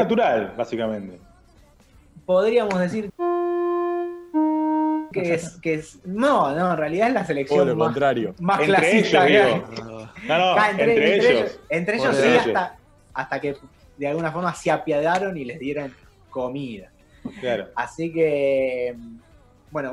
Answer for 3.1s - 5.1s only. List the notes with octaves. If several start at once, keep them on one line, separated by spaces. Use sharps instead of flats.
F4
D#4